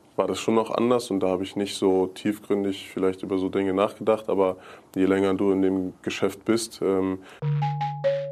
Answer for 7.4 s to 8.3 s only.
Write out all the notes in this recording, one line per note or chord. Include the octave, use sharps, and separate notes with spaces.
D3
G#5
G#5
C#5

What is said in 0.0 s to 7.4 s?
war das schon noch anders und da habe ich nicht so tiefgründig vielleicht über so Dinge nachgedacht, aber je länger du in dem Geschäft bist, ähm,